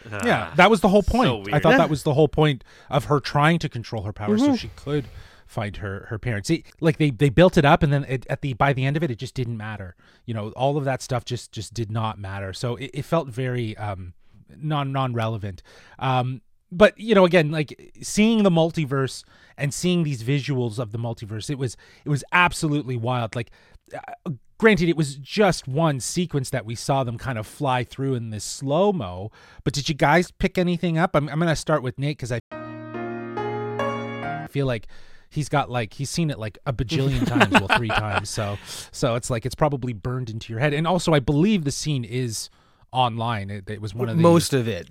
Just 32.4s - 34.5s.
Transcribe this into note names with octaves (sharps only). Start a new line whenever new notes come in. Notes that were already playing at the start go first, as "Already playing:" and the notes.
A#2 D#4
A#3 C#4 F4
A#2 G#4
A#3 C#4 C#5
D#3 F5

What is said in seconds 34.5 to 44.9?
feel like he's got like he's seen it like a bajillion times well three times so so it's like it's probably burned into your head and also i believe the scene is online it, it was one of the Most of it.